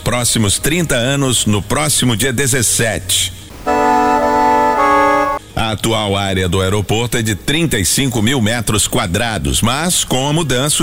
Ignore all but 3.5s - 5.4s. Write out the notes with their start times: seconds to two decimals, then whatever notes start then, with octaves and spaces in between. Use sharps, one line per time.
3.66 B3 D4 A4 E5
4.20 B3 D4 A4 E5
4.74 D4 G#4 C#5